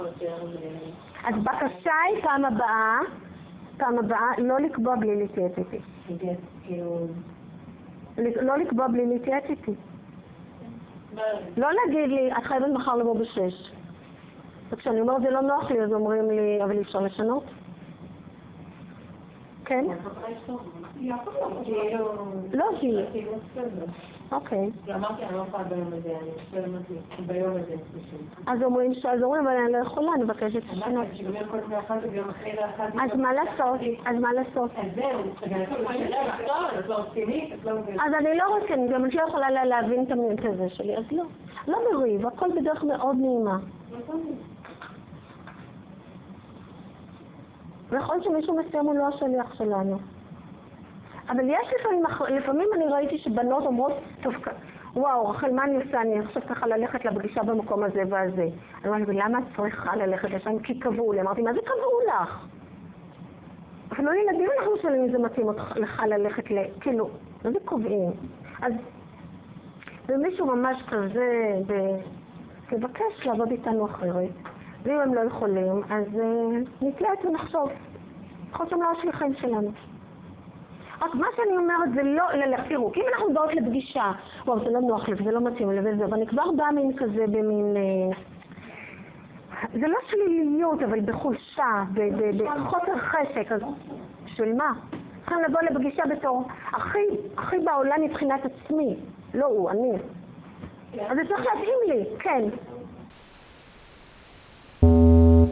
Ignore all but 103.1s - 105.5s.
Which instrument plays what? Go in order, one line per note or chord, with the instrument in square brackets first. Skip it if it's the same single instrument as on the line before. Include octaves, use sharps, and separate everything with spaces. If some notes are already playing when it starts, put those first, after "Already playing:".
[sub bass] E2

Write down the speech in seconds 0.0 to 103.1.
זה יותר... אז בקשה היא פעם הבאה, פעם הבאה, לא לקבוע בלי להתייעץ איתי. כאילו- לא לקבוע בלי להתייעץ איתי. לא להגיד לי, את חייבת מחר לבוא בשש. וכשאני אומרת זה לא נוח לי, אז אומרים לי, אבל אי אפשר לשנות. כן? לא, כי... אוקיי. אמרתי, אני לא יכולה ביום הזה, אני ביום הזה. אז אומרים, אז אומרים, אבל אני לא יכולה, אני מבקשת לשנות. אז מה לעשות? אז מה לעשות? אז אני לא רצינית, גם אני לא יכולה להבין את הזה שלי, אז לא. לא בריב, הכל בדרך מאוד נעימה. ויכול להיות שמישהו מסוים הוא לא השליח שלנו. אבל יש לפעמים, לפעמים אני ראיתי שבנות אומרות, טוב, וואו, רחל, מה אני עושה? אני עכשיו צריכה ללכת לפגישה במקום הזה והזה. אני אומרת, למה את צריכה ללכת לשם? כי קבעו לי. אמרתי, מה זה קבעו לך? אפילו ילדים אנחנו שואלים אם זה מתאים לך ללכת ל... כאילו, מה זה קובעים? אז ומישהו ממש כזה, תבקש לעבוד איתנו אחרת. ואם הם לא יכולים, אז uh, נתלעט ונחשוב. יכול להיות שהם לא השליחים שלנו. רק מה שאני אומרת זה לא, תראו, אם אנחנו באות לפגישה, וואו, זה לא נוח לי וזה לא מתאים לי וזה, ואני כבר באה מין כזה במין... אה, זה לא שליליות, אבל בחולשה, בחוסר חשק, אז בשביל מה? צריכים לבוא לפגישה בתור הכי, הכי בעולם מבחינת עצמי, לא הוא, אני. אז זה צריך להתאים לי, כן.